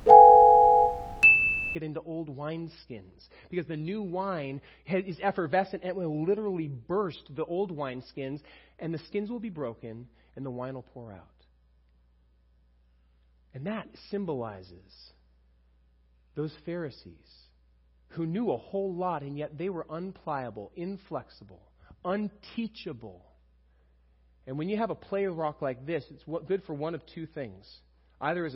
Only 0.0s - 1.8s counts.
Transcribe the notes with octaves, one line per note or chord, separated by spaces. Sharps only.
A4 B4 F5 G5 G#5
E7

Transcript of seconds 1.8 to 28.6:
it into old wineskins because the new wine is effervescent and will literally burst the old wineskins and the skins will be broken and the wine will pour out. And that symbolizes those Pharisees who knew a whole lot, and yet they were unpliable, inflexible, unteachable. And when you have a play rock like this, it's good for one of two things either as